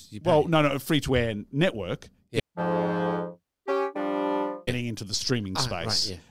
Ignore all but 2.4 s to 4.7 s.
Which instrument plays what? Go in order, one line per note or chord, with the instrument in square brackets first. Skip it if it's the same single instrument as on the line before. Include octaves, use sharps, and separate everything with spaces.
[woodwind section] F2 G#2 F3
C#4 G4
F3 G3 D4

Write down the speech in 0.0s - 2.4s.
well, no, no, free-to-air network Yeah.